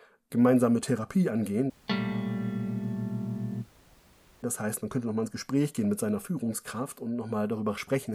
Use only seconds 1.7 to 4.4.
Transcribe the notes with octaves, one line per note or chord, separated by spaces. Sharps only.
B1 A#2 G3 A3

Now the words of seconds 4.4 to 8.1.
Das heißt, man könnte nochmal ins Gespräch gehen mit seiner Führungskraft und nochmal darüber sprechen,